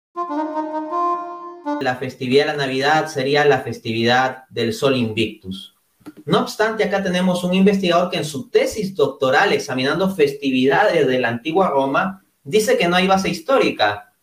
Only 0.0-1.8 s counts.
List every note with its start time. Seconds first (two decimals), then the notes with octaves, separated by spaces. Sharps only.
0.16 F4
0.29 D4
0.36 D#4
0.55 D#4
0.73 D#4
0.91 F4
1.66 D4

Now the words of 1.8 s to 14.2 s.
la festividad de la Navidad sería la festividad del Sol Invictus. No obstante, acá tenemos un investigador que en su tesis doctoral examinando festividades de la antigua Roma dice que no hay base histórica